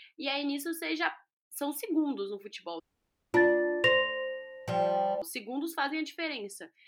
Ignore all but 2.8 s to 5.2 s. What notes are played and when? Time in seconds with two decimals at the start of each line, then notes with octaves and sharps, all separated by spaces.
3.34 D4 F4 A6
3.84 C5 A#6 F7
4.68 F3 G3